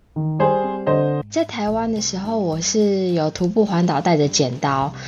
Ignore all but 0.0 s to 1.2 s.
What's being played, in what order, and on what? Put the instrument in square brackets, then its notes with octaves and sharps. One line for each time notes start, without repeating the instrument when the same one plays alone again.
[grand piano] D#3
[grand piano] G3 [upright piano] G#4 C5
[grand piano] C4
[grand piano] D3 [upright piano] C5 D#5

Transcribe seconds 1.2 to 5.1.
在台湾的时候，我是有徒步环岛，带着剪刀